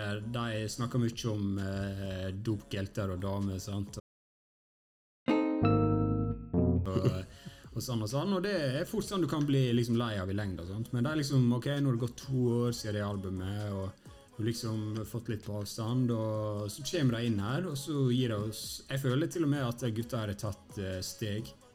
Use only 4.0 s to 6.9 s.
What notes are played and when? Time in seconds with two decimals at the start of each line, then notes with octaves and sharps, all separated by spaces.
5.28 C4 D#4 A4
5.62 G#1 A#3 E6
6.54 F2 B2